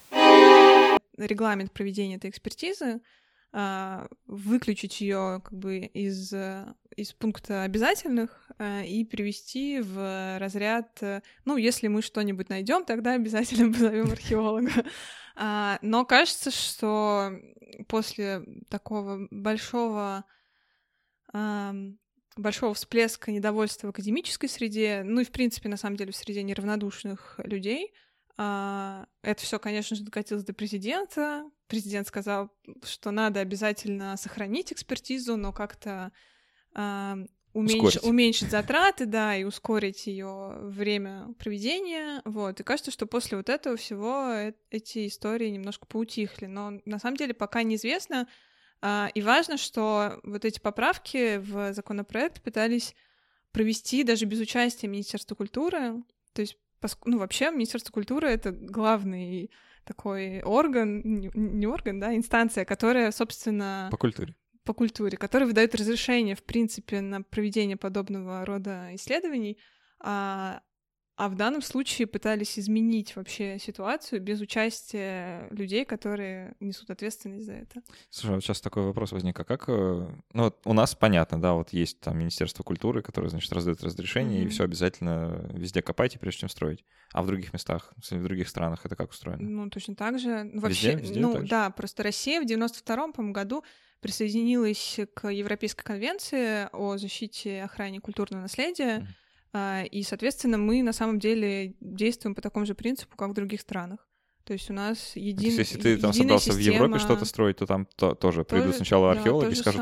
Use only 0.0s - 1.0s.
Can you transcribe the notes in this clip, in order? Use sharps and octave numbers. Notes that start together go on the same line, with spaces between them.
C4 D#4 G4 G#4 D#5 B5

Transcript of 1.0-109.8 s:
регламент проведения этой экспертизы, а, выключить ее как бы из, из пункта обязательных и привести в разряд, э, ну, если мы что-нибудь найдем, тогда обязательно позовем археолога. А, но кажется, что после такого большого большого всплеска недовольства в академической среде, ну и, в принципе, на самом деле, в среде неравнодушных людей, это все, конечно же, докатилось до президента, президент сказал, что надо обязательно сохранить экспертизу, но как-то э, уменьш... уменьшить затраты, да, и ускорить ее время проведения. Вот. И кажется, что после вот этого всего э эти истории немножко поутихли. Но на самом деле пока неизвестно. Э, и важно, что вот эти поправки в законопроект пытались провести даже без участия Министерства культуры. То есть, ну, вообще, Министерство культуры— это главный такой орган, не орган, да, инстанция, которая, собственно... По культуре. По культуре, которая выдает разрешение, в принципе, на проведение подобного рода исследований, а, а в данном случае пытались изменить вообще ситуацию без участия людей, которые несут ответственность за это. Слушай, а вот сейчас такой вопрос возник, а как... Э, ну, вот у нас понятно, да, вот есть там Министерство культуры, которое, значит, раздает разрешение, mm-hmm. и все обязательно везде копайте, прежде чем строить. А в других местах, в других странах это как устроено? Ну, точно так же. Ну, вообще, везде, везде ну, да, просто Россия в 92-м, по-моему, году присоединилась к Европейской конвенции о защите и охране культурного наследия, mm-hmm и, соответственно, мы на самом деле действуем по такому же принципу, как в других странах. То есть у нас един... Если ты там собрался система... в Европе что-то строить, то там то, тоже, тоже придут сначала археологи да, и скажут,